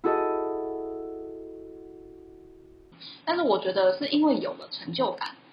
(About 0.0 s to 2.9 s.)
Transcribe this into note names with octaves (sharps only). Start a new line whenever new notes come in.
E4 F#4 G#4 A4 D#5